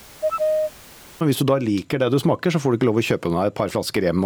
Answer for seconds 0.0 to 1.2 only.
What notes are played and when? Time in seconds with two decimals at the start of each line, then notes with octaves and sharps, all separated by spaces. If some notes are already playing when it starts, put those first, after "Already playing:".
0.22 D#5
0.31 E6
0.39 D#5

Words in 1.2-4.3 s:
Men hvis du da liker det du smaker, så får du ikke lov å kjøpe deg et par flasker hjem.